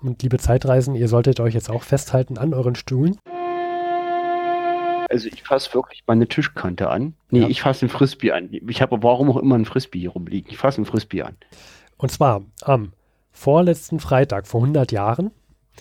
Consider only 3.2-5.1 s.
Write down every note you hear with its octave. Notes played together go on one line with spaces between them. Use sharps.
F4